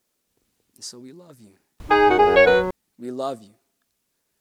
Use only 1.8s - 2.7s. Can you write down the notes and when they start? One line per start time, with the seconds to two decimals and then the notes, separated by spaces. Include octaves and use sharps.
1.90 D#4 G#4
2.09 F#2 F#4
2.18 G#4
2.26 F#2
2.36 C#5
2.45 F#3 F#4 B4